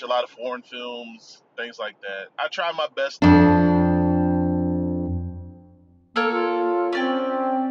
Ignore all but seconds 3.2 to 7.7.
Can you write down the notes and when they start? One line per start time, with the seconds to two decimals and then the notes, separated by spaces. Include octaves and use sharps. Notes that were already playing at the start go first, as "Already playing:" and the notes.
3.22 F2 D4
6.16 A#3 A4 A#4 C#5
6.32 F4
6.93 C4 C#4 D5 G5